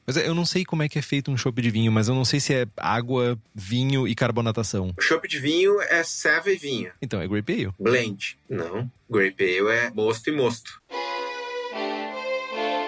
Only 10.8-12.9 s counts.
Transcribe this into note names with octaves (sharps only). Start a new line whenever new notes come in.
C#4 F4 G#4 B4
A3 D4 G4
C5
A3 D4 F4 A4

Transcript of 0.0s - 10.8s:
Mas eu não sei como é que é feito um chopp de vinho, mas eu não sei se é água, vinho e carbonatação. O chopp de vinho é ceva e vinho. Então é Grape Ale. Blend. Não. Grape Ale é mosto e mosto.